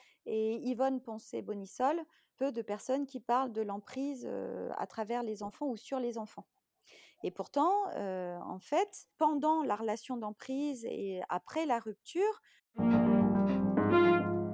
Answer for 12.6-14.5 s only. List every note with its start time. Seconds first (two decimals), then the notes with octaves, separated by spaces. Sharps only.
12.78 A#1 A#3
12.93 A#1
13.06 G3
13.21 A#1
13.35 G3
13.49 C4
13.63 A#1
13.77 G#2
13.91 G#2 F4
14.05 F3
14.20 G#2